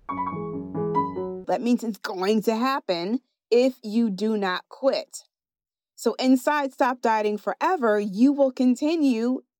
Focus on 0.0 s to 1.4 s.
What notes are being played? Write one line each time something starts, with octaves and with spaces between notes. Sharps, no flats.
F#2 C#6
B5
C#6
E3 G#3
F#2
E3 G#3
F#2 B5
F#3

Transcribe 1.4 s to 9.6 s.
That means it's going to happen if you do not quit. So, inside Stop Dieting Forever, you will continue